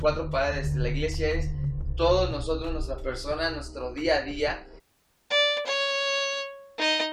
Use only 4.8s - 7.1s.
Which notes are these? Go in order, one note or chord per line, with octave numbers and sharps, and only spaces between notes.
D5
C#5
D#4 D#5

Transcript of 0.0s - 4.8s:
Cuatro paredes, la iglesia es todos nosotros, nuestra persona, nuestro día a día.